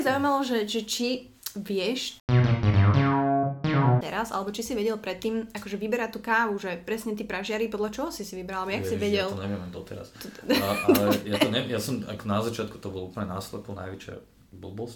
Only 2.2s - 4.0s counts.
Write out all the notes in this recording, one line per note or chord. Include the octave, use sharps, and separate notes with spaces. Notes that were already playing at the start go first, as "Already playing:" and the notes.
B2
A#2
G#2
G2
G#2
C#3
D#3
C#3
B2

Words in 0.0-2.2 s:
zaujímalo, že, že či vieš